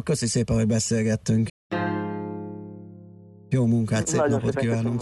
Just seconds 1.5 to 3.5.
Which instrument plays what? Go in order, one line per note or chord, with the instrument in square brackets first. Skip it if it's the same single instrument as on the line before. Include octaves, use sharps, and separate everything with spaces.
[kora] G#2 F3 C5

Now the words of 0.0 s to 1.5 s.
Köszi szépen, hogy beszélgettünk.